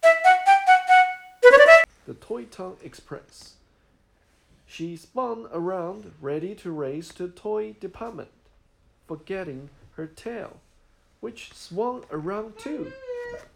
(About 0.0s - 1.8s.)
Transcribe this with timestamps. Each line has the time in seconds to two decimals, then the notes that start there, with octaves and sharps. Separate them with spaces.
0.03 E5
0.24 F#5
0.46 G5
0.67 F#5
0.88 F#5
1.43 B4
1.52 C#5
1.58 D5
1.67 E5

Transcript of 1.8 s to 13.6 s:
the Toy Town Express. She spun around, ready to race to toy department, forgetting her tail, which swung around too.